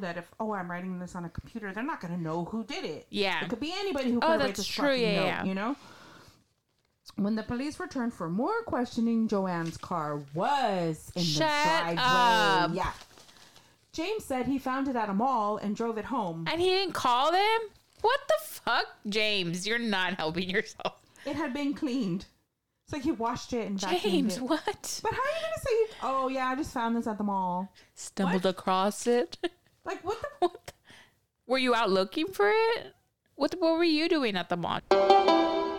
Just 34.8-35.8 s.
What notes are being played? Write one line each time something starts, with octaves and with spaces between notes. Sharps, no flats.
G3
G4
E4